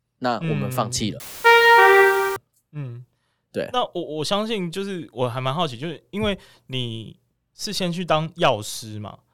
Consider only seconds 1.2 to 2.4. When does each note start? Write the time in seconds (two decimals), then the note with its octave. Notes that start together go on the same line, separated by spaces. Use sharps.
1.45 A#4
1.78 G4